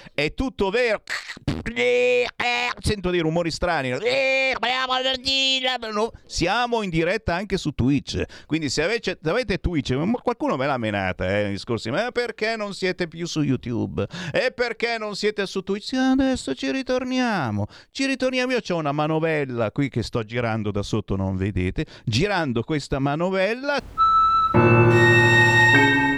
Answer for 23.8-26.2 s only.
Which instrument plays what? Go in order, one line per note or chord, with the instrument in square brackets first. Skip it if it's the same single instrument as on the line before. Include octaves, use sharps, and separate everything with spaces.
[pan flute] E6
[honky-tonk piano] G#1 [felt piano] A#2 [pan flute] A5
[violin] A#6
[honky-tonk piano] C#3 G6 C#7